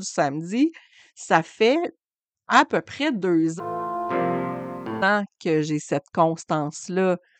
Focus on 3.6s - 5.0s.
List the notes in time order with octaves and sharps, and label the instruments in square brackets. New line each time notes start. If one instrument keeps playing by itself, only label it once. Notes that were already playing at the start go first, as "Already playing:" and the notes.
Already playing: [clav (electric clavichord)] A2 E3 A3 [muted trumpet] F4
[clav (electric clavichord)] C2 C3 F3 A#3 D4
A2